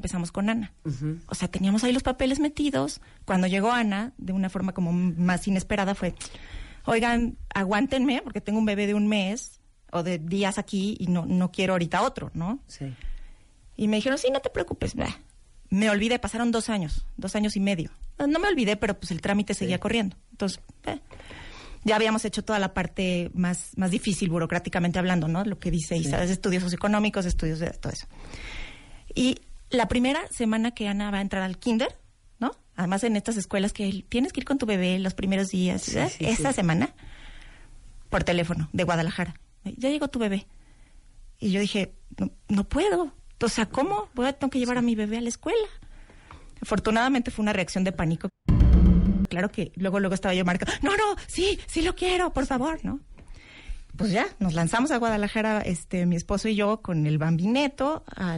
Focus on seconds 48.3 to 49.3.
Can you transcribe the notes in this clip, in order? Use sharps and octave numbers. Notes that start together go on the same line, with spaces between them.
D3
D3
E3
F3
G3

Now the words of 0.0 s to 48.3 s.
empezamos con Ana. O sea, teníamos ahí los papeles metidos. Cuando llegó Ana, de una forma como más inesperada, fue, oigan, aguántenme porque tengo un bebé de un mes o de días aquí y no, no quiero ahorita otro, ¿no? Sí. Y me dijeron, sí, no te preocupes. Me olvidé, pasaron dos años, dos años y medio. No, no me olvidé, pero pues el trámite seguía corriendo. Entonces, eh, ya habíamos hecho toda la parte más, más difícil burocráticamente hablando, ¿no? Lo que dice Isa, es estudios socioeconómicos, estudios de todo eso. Y la primera semana que Ana va a entrar al kinder, ¿no? Además en estas escuelas que tienes que ir con tu bebé los primeros días, Sí, sí, esa sí. semana, por teléfono, de Guadalajara. Ya llegó tu bebé. Y yo dije, no, no puedo. O sea, ¿cómo? Voy a tengo que llevar a mi bebé a la escuela. Afortunadamente fue una reacción de pánico.